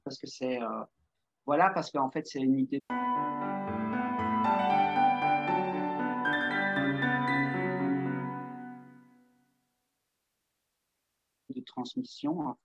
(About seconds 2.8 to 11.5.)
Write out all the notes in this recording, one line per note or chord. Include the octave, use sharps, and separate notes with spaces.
B3 B5
D3
G3
A2
B3
A2 B5
G3 A5
F#5
D3 G5
B3 G5
D3 G5
F#3 A5
D3
B3
D3 G6
A6
G6
G3 B6
C#3 A6
B3 A6
C#3 B6
F#3
C#3
B3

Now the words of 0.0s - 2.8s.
parce que c'est, euh, voilà, parce qu'en fait c'est une idée